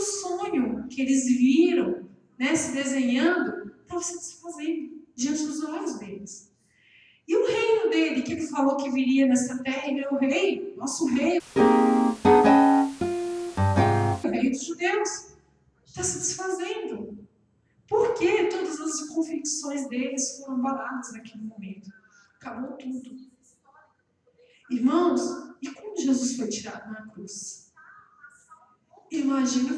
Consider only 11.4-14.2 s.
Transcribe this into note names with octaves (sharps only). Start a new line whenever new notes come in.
A#3 C4 D#4 G4 G#4 A#4
B3 D4 D#4 G#4 F#5
C#4 B4 C#5 D#5 G5 A5
F4
G2
G#2 C3 F4 F5 G5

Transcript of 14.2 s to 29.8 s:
o rei dos judeus, está se desfazendo. Por que todas as convicções deles foram abaladas naquele momento? Acabou tudo. Irmãos, e como Jesus foi tirado na cruz? Imagino